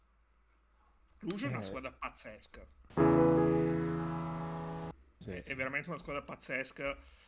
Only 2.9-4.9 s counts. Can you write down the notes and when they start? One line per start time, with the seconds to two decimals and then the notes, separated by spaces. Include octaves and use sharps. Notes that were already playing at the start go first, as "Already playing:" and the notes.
2.97 E2 C#3 E3 G#4
3.18 B4
3.37 G#4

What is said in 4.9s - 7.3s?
sì. è veramente una squadra pazzesca